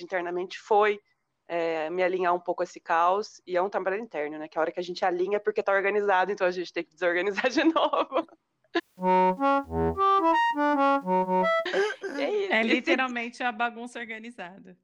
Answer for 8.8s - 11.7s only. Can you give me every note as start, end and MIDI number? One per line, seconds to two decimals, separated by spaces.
9.00 9.29 54
9.40 9.58 61
9.66 9.88 40
9.97 10.18 67
10.21 10.31 64
10.33 10.50 82
10.55 10.73 62
10.74 10.96 61
11.04 11.23 54
11.23 11.41 54
11.43 11.59 76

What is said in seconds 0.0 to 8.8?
internamente foi é, me alinhar um pouco a esse caos. E é um trabalho interno, né? Que a hora que a gente alinha é porque tá organizado, então a gente tem que desorganizar de novo.